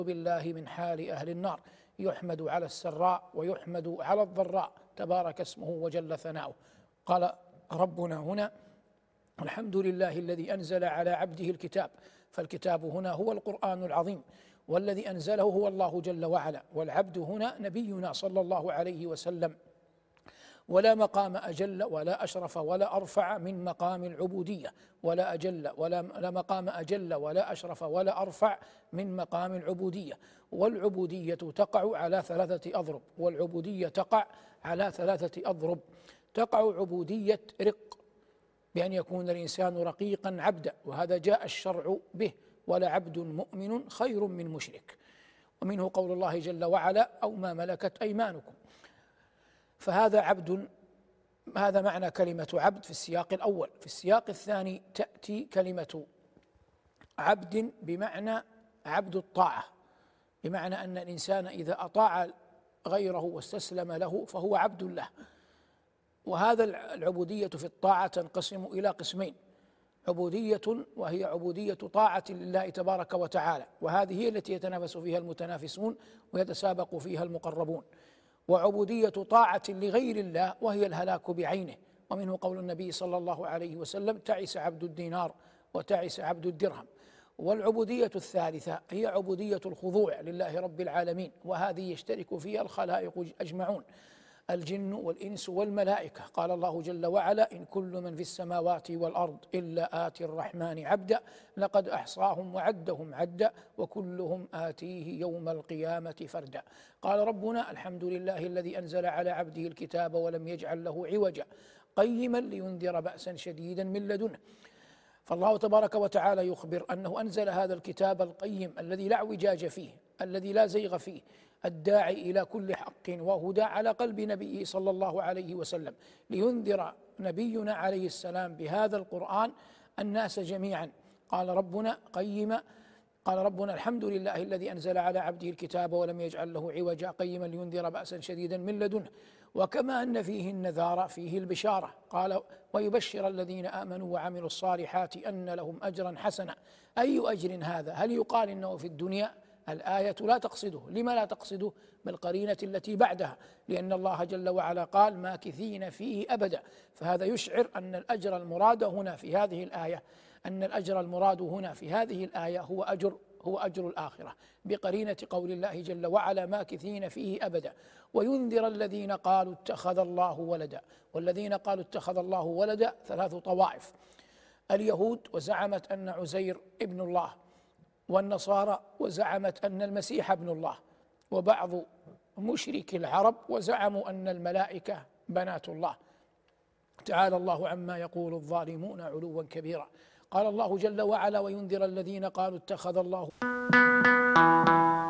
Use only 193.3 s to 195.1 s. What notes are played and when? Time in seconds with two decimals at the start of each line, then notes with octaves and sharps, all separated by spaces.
193.42 B3
193.73 B3
194.05 B3
194.36 E3
194.67 E3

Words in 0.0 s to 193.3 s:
بالله من حال أهل النار. يحمد على السراء ويحمد على الضراء. تبارك اسمه وجل ثناؤه. قال ربنا هنا الحمد لله الذي أنزل على عبده الكتاب فالكتاب هنا هو القرآن العظيم والذي أنزله هو الله جل وعلا والعبد هنا نبينا صلى الله عليه وسلم. ولا مقام أجل ولا أشرف ولا أرفع من مقام العبودية ولا أجل ولا لا مقام أجل ولا أشرف ولا أرفع من مقام العبودية. والعبودية تقع على ثلاثة أضرب والعبودية تقع على ثلاثة أضرب. تقع عبودية رق بأن يكون الإنسان رقيقا عبدا وهذا جاء الشرع به ولعبد مؤمن خير من مشرك. ومنه قول الله جل وعلا أو ما ملكت أيمانكم. فهذا عبد هذا معنى كلمة عبد في السياق الأول. في السياق الثاني تأتي كلمة عبد بمعنى عبد الطاعة. بمعنى أن الإنسان إذا أطاع غيره واستسلم له فهو عبد له. وهذا العبودية في الطاعة تنقسم إلى قسمين. عبودية وهي عبودية طاعة لله تبارك وتعالى. وهذه هي التي يتنافس فيها المتنافسون ويتسابق فيها المقربون. وعبودية طاعة لغير الله وهي الهلاك بعينه. ومنه قول النبي صلى الله عليه وسلم تعس عبد الدينار وتعس عبد الدرهم. والعبودية الثالثة هي عبودية الخضوع لله رب العالمين وهذه يشترك فيها الخلائق أجمعون. الجن والإنس والملائكة. قال الله جل وعلا إن كل من في السماوات والأرض إلا آتي الرحمن عبدا لقد أحصاهم وعدهم عدا وكلهم آتيه يوم القيامة فردا. قال ربنا الحمد لله الذي أنزل على عبده الكتاب ولم يجعل له عوجا قيما لينذر بأسا شديدا من لدنه. فالله تبارك وتعالى يخبر أنه أنزل هذا الكتاب القيم الذي لا اعوجاج فيه الذي لا زيغ فيه الداعي إلى كل حق وهدى على قلب نبيه صلى الله عليه وسلم لينذر نبينا عليه السلام بهذا القرآن الناس جميعا. قال ربنا قيما قال ربنا الحمد لله الذي أنزل على عبده الكتاب ولم يجعل له عوجا قيما لينذر باسا شديدا من لدنه. وكما أن فيه النذار فيه البشارة. قال ويبشر الذين آمنوا وعملوا الصالحات أن لهم اجرا حسنا. أي أجر هذا؟ هل يقال إنه في الدنيا؟ الآية لا تقصده. لما لا تقصده؟ بالقرينة التي بعدها. لأن الله جل وعلا قال ماكثين فيه أبدا. فهذا يشعر أن الأجر المراد هنا في هذه الآية أن الأجر المراد هنا في هذه الآية هو أجر هو أجر الآخرة. بقرينة قول الله جل وعلا ماكثين فيه أبدا. وينذر الذين قالوا اتخذ الله ولدا. والذين قالوا اتخذ الله ولدا ثلاث طوائف. اليهود وزعمت أن عزير ابن الله والنصارى وزعمت أن المسيح ابن الله. وبعض مشرك العرب وزعموا أن الملائكة بنات الله. تعالى الله عما يقول الظالمون علوا كبيرا. قال الله جل وعلا وينذر الذين قالوا اتخذ الله